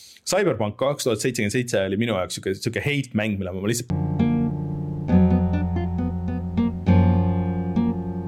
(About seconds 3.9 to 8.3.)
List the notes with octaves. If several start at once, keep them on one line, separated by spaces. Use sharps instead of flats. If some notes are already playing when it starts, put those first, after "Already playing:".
Already playing: F#2 D3 F3
A#3
F2 D#3 F#3 B3
B3
D4
F4
B3
B3
A#3
F#2 F3 A#3
A#3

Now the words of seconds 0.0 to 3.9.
Cyberpunk kaks tuhat seitsekümmend seitse oli minu jaoks sihuke, sihuke hate mäng, mille ma lihtsalt